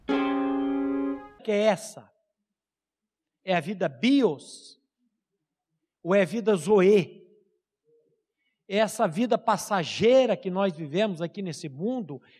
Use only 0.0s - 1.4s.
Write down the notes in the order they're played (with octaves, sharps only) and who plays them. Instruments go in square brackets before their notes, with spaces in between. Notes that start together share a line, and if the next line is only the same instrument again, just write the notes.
[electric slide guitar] C#4 G4 C5 [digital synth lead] G#4